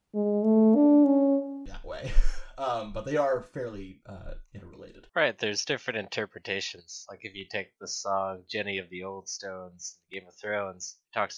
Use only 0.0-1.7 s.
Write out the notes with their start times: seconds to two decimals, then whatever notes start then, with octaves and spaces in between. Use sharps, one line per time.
0.15 G#3
0.44 A3
0.75 D4
1.05 C#4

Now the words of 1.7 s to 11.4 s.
that way um, but they are fairly uh, interrelated Right, there's different interpretations. Like if you take the song Jenny of the Old Stones, Game of Thrones, talks